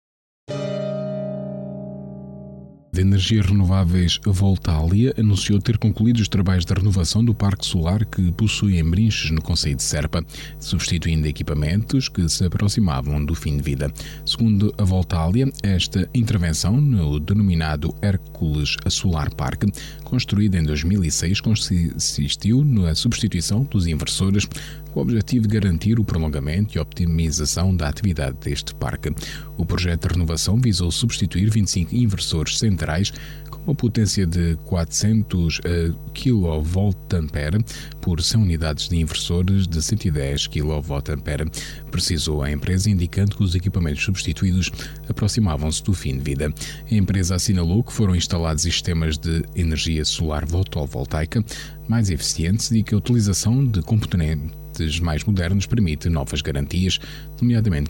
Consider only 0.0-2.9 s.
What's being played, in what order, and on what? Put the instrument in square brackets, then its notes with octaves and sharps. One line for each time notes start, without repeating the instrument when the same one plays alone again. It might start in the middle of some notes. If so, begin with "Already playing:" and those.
[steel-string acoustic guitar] D#2 C#3 G3 D5 D#5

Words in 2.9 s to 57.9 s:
de energias renováveis Voltalia anunciou ter concluído os trabalhos de renovação do parque solar que possui em Brinches, no Conselho de Serpa, substituindo equipamentos que se aproximavam do fim de vida. Segundo a Voltalia, esta intervenção no denominado Hércules Solar Park, construída em 2006, consistiu na substituição dos inversores com o objetivo de garantir o prolongamento e optimização da atividade deste parque. O projeto de renovação visou substituir 25 inversores centrais com uma potência de 400 uh, kVA por 100 unidades de inversores de 110 kVA, precisou a empresa, indicando que os equipamentos substituídos aproximavam-se do fim de vida. A empresa assinalou que foram instalados sistemas de energia solar fotovoltaica mais eficientes e que a utilização de componentes mais modernos permite novas garantias, nomeadamente